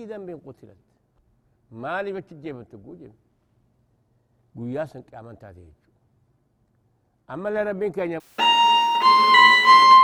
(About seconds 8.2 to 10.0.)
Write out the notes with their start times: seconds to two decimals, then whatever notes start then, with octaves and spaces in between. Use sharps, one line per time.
8.39 A#5
9.02 C6
9.34 B5
9.66 C6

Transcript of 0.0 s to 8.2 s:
ذنب قتلت. مالي بتجيب تقول guyyaa san qiyaaman jechu ammallee rabbiin keenya